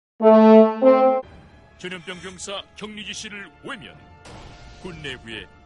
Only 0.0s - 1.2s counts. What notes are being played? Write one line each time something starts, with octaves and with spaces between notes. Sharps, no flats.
A3
C4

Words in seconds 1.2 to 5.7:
전염병 병사 경리지 씨를 외면 군 내부에